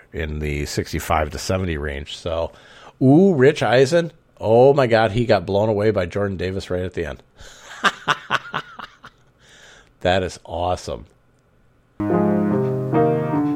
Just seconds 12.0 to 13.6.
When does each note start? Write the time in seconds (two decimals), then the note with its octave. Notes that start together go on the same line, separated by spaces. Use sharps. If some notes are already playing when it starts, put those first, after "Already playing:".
Already playing: G#2
12.10 F3 G#3
12.51 C3
12.93 D#3 A#3 D#4
13.33 D3